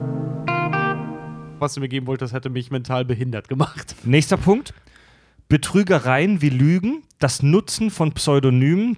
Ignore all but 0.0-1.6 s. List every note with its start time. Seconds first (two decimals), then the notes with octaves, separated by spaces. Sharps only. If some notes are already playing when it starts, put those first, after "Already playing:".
Already playing: C3 D#3 A3
0.48 C3 D#3 A#3 F4
0.73 G4